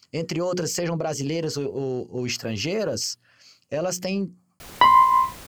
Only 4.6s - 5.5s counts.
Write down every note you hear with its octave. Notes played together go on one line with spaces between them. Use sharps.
B5 C6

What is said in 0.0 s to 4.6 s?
entre outras, sejam brasileiras ou, ou, ou, estrangeiras, elas têm